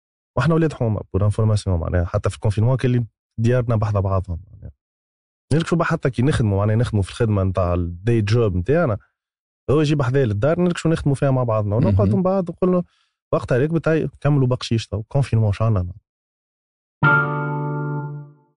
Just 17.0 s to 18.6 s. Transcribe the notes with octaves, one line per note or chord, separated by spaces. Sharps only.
D3 B3 F4 F#4 A4 D5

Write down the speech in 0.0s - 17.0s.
وإحنا ولاد حومة pour information معناها حتى في ال confinement كان اللي ديارنا بحذا بعضهم معناها نرك شو حتى كي نخدموا معناها نخدموا في الخدمة نتاع ال day job نتاعنا هو يجي بحذايا للدار نرك شو نخدموا فيها مع بعضنا ونقعد مهم. من بعد نقول له وقتها ريك بتاعي كملوا بقشيش تو confinement آه.